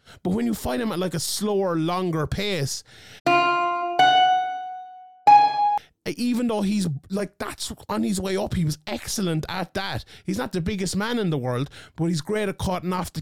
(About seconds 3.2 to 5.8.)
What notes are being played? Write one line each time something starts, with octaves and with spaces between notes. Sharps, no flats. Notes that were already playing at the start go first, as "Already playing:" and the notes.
F4
F#5
G#5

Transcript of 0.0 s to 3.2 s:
But when you fight him at like a slower, longer pace,